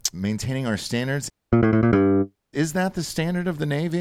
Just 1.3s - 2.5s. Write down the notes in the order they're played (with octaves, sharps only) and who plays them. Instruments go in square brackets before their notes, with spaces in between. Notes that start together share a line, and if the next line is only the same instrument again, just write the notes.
[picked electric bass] A#2
A2
A2
A#2
G2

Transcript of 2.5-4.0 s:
Is that the standard of the Navy?